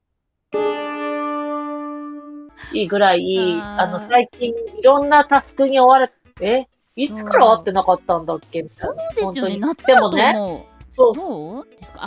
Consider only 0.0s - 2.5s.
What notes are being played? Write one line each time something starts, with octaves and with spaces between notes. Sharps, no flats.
D4 G#4 D5